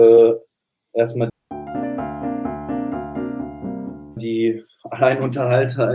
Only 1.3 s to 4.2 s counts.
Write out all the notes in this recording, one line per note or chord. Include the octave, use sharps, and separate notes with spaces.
D2 G5
F5
C3 A#3 D4
D5
D2 F5
C3 A#3 D4
D2
C3 A#3 D4
D2 F5
C3 A#3 D4 F5
D2
C3 G3 A#3
D2